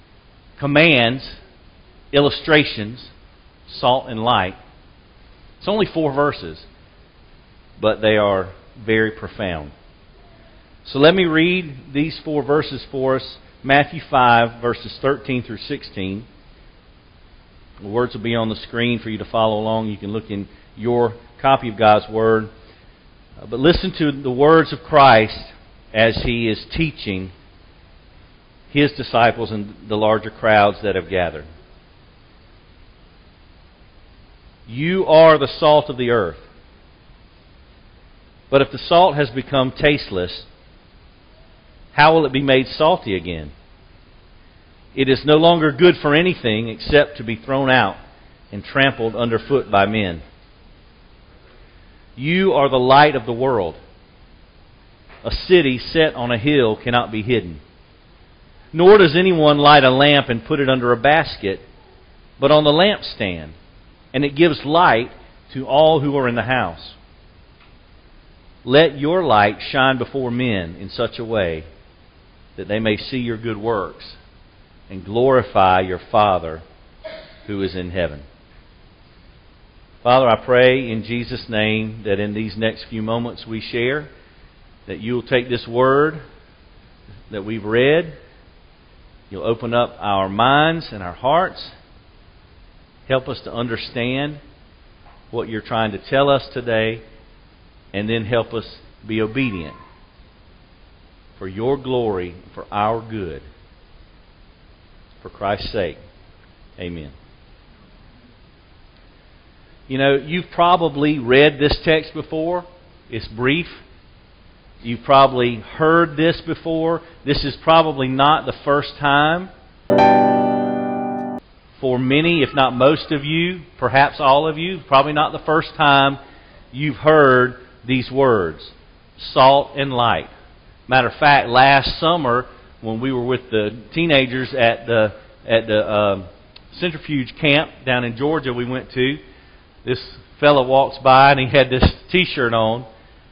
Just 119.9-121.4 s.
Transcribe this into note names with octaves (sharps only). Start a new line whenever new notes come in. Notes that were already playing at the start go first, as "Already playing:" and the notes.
Already playing: B2 G3 B3 D4
G5 A5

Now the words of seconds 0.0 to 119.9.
commands, illustrations, salt and light. It's only four verses, but they are very profound. So let me read these four verses for us Matthew 5, verses 13 through 16. The words will be on the screen for you to follow along. You can look in your copy of God's Word. Uh, but listen to the words of Christ as he is teaching his disciples and the larger crowds that have gathered. You are the salt of the earth. But if the salt has become tasteless, how will it be made salty again? It is no longer good for anything except to be thrown out and trampled underfoot by men. You are the light of the world. A city set on a hill cannot be hidden. Nor does anyone light a lamp and put it under a basket, but on the lampstand, and it gives light to all who are in the house. Let your light shine before men in such a way that they may see your good works and glorify your Father who is in heaven. Father, I pray in Jesus' name that in these next few moments we share, that you'll take this word that we've read, you'll open up our minds and our hearts, help us to understand what you're trying to tell us today and then help us be obedient for your glory, for our good. For Christ's sake. Amen. You know, you've probably read this text before. It's brief. You've probably heard this before. This is probably not the first time